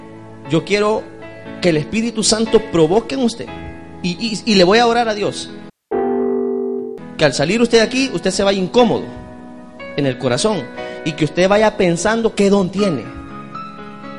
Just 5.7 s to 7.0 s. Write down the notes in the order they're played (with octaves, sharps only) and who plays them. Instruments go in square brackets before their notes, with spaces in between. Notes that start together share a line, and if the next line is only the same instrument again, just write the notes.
[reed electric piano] B3 F4 G4 A4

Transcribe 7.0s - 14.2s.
Que al salir usted de aquí, usted se vaya incómodo en el corazón. Y que usted vaya pensando qué don tiene.